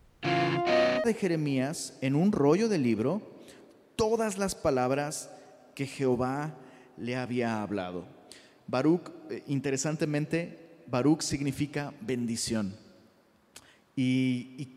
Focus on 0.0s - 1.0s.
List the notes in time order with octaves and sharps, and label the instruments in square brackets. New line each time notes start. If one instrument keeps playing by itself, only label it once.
[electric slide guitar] C#3 E3 [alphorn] F4 [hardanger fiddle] F5
[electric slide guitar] B3 C#4 F#4 [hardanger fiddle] D#5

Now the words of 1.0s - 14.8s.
de Jeremías en un rollo de libro todas las palabras que Jehová le había hablado. Baruch, eh, interesantemente, Baruch significa bendición. Y,